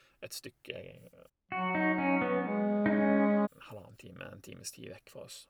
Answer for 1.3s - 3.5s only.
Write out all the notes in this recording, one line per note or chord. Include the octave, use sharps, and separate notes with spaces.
F#3 F#4
D#4
C#4
B3
G#3
D#4
C#4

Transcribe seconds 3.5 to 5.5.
halvannen time, en times tid vekk fra oss.